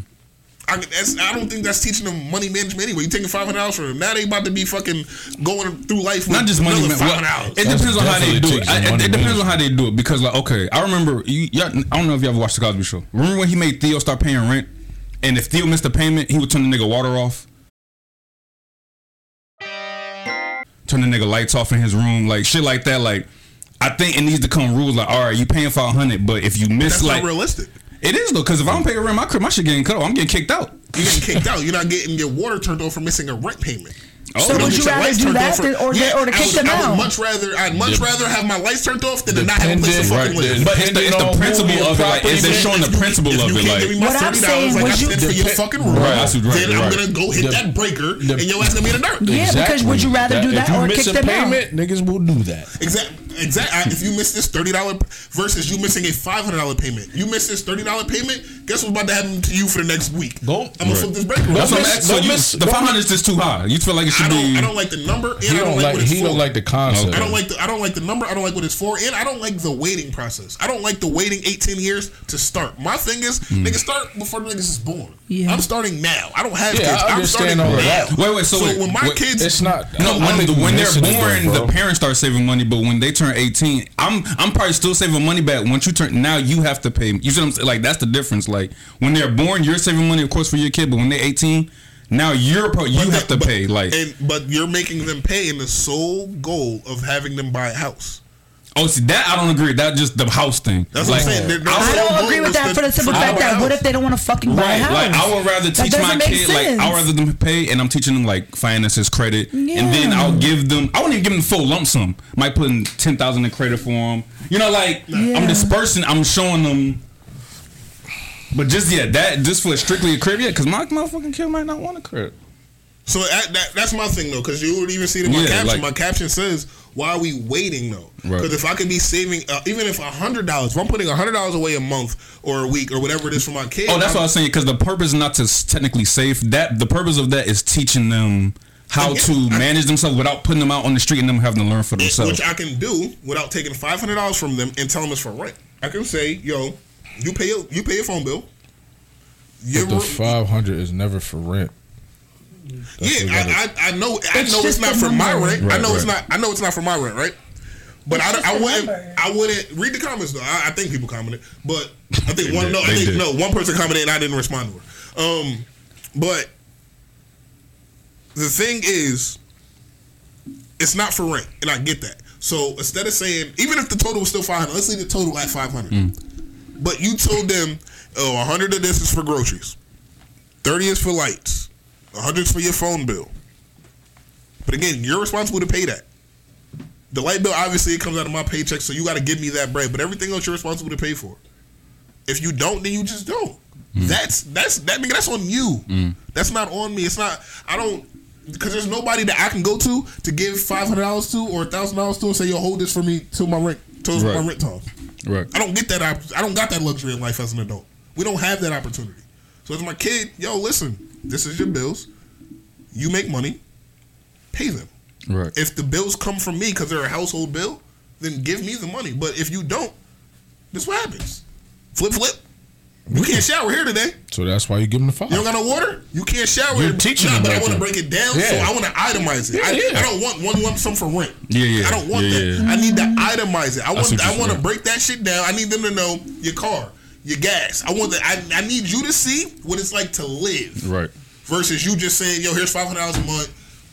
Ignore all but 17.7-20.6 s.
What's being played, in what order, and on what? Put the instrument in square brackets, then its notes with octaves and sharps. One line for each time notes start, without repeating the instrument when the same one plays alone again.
[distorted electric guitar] G4 D5 [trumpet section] D#5
[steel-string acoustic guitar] C4 [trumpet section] D#4 F4 [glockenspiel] F6 B6 C7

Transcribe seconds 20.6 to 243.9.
turn the nigga lights off in his room, like shit like that. Like, I think it needs to come rules like, all right, you paying five hundred, but if you miss That's like, not realistic. it is though, because if I don't pay a rent, my crib, my shit getting cut off. I'm getting kicked out. You get kicked out. You're not getting your water turned off for missing a rent payment. Oh, So don't would you your rather lights do turned that off for- than- or to- or to I kick would, them I out? would much rather. I'd much Dep- rather have my lights turned off than to not have a place to Dependent- fucking right, live. But it's the, it's the principle of it. Like, is it showing the principle of it? can't give me Like, my What I'm thirty saying, like would you- said for your fucking room, Right, that's right, then I'm gonna go hit that breaker and your ass gonna be in the dirt. Yeah, because would you rather do that or kick a them out? payment, niggas will do that. Exactly. Exactly. If you miss this thirty dollar versus you missing a five hundred dollar payment, you miss this thirty dollar payment. Guess what's about to happen to you for the next week? Go. I'm gonna flip this breaker. That's what I'm miss- asking. So don't you, miss- the don't five hundred is just too high. You feel like it I should don't. be. I don't like the number, and He I don't don't like, like. what it's He for. don't like the concept. I don't like the I don't like the number. I don't like what it's for, and I don't like the waiting process. I don't like the waiting 18 years to start. My thing is, Hmm. niggas start before the niggas is born. Yeah. I'm starting now. I don't have Yeah, kids. I I'm understand starting all of now. that. Wait, wait, so wait, when my wait, kids, It's not. No, when, the, when they're born, the parents start saving money. But when they turn eighteen, I'm I'm probably still saving money back. Once you turn, now you have to pay. You see what I'm saying? Like that's the difference. Like when they're born, you're saving money, of course, for your kid. But when they're eighteen, now you're pro- you but have to but- pay. Like and but you're making them pay in the sole goal of having them buy a house. Oh, see that I don't agree. That just the house thing. That's like, what I'm saying. Their- their I don't agree with that to- for the simple fact that what if they don't want to fucking buy a Right, house? like I would rather That teach my doesn't make kid like I would rather them pay, and I'm teaching them like finances, credit, and then I'll give them. I wouldn't even give them the full lump sum. Might put in ten thousand in credit for them. You know, like Yeah. I'm dispersing. I'm showing them. But just yeah, that just for strictly a crib, yeah, because my motherfucking kid might not want a crib. So that, that, that's my thing though, because you would even see it in my Yeah, caption. like- my caption says, "Why are we waiting though?" Right. Because if I could be saving, uh, even if a hundred dollars, if I'm putting a hundred dollars away a month or a week or whatever it is for my kid, Oh, that's what I I'm- was saying. Because the purpose is not to technically save that. The purpose of that is teaching them how Yeah, to I- manage themselves without putting them out on the street and them having to learn for themselves. which I can do without taking five hundred dollars from them and telling them it's for rent. I can say, "Yo, you pay your, you pay your phone bill." Your But the ro- five hundred is never for rent. That's yeah, I, I, I know. I It's know it's not the for my number. rent. I Right, know it's not. I know it's not for my rent, right? But It's I, just I wouldn't. number. I wouldn't read the comments though. I, I think people commented, but I think one. did. No, I think did. no. One person commented and I didn't respond to her. Um, but the thing is, it's not for rent, and I get that. So instead of saying, even if the total was still five hundred, let's leave the total at five hundred. But you told them, oh, a hundred of this is for groceries, thirty is for lights, a hundred is for your phone bill. But again, you're responsible to pay that. The light bill, obviously, it comes out of my paycheck, so you got to give me that bread. But everything else, you're responsible to pay for. If you don't, then you just don't. Mm. That's that's that nigga. That's on you. Mm. That's not on me. It's not. I don't because there's nobody that I can go to to give five hundred dollars to or thousand dollars to and say, "Yo, hold this for me till my rent till Right. my rent time." right. I don't get that. I don't got that luxury in life as an adult. We don't have that opportunity. So as my kid, yo, listen, this is your bills. You make money, pay them. Right. If the bills come from me because they're a household bill, then give me the money. But if you don't, this what happens. Flip, flip. You can't shower here today. So that's why you give them the five. You don't got no water. You can't shower. You're here. teaching them but I want to break it down, Yeah. so I want to itemize it. Yeah, I, yeah. I don't want one lump sum for rent. Yeah, yeah. I don't want that. I need to itemize it. I want. I want to break that shit down. I need them to know your car, your gas. I want that. I, I need you to see what it's like to live Right. versus you just saying, "Yo, here's five hundred dollars a month.